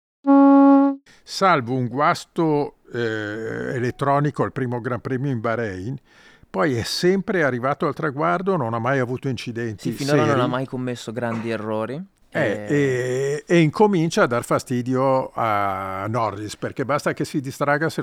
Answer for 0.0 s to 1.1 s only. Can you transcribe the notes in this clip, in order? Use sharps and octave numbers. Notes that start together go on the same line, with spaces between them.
C#4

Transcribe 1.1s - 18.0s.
salvo un guasto eh, elettronico al primo Gran Premio in Bahrain, poi è sempre arrivato al traguardo, non ha mai avuto incidenti. Sì, finora non seri. ha mai commesso grandi errori. Eh, e, e incomincia a dar fastidio a Norris perché basta che si distraga se